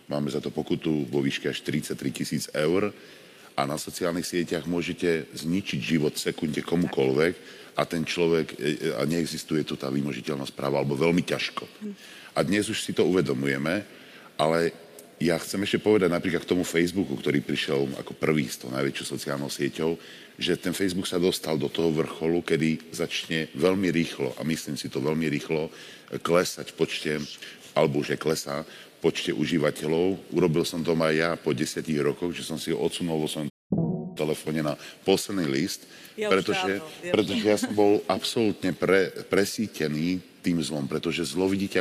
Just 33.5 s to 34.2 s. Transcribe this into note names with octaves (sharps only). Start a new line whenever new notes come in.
F#3
E3
A#3
F#3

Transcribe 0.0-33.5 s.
Máme za to pokutu vo výške až 33 tisíc eur a na sociálnych sieťach môžete zničiť život v sekunde komukoľvek a ten človek, e, e, a neexistuje tu tá vymožiteľnosť práva, alebo veľmi ťažko. A dnes už si to uvedomujeme, ale ja chcem ešte povedať napríklad k tomu Facebooku, ktorý prišiel ako prvý s tou najväčšou sociálnou sieťou, že ten Facebook sa dostal do toho vrcholu, kedy začne veľmi rýchlo, a myslím si to veľmi rýchlo, klesať v počte, alebo aj klesá, počte užívateľov. Urobil som to aj ja po desiatich rokoch, že som si ho odsunul vo svojom